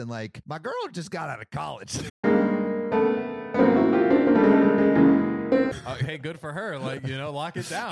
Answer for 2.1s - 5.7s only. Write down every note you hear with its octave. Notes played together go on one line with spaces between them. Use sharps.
G2 D#3 G3 G#3 A#3
A3 B3
B3
G#2 D#3 F#3 A#3 C4
E4 F#4
F4 G4
C4 D4
A#3 C4
G3 A3
G#3
G3 A3
G#3
G#3
F#2 C#3 E3 G#3 A#3
C4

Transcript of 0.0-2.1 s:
And like, my girl just got out of college.